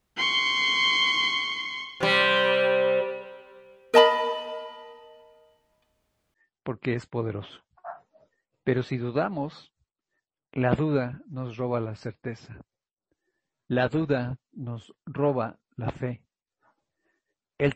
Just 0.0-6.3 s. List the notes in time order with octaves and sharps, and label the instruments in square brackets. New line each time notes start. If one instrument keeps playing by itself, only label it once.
[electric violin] C6 C#6
[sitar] C3 G3
[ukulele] A#4 D#5 A5 B5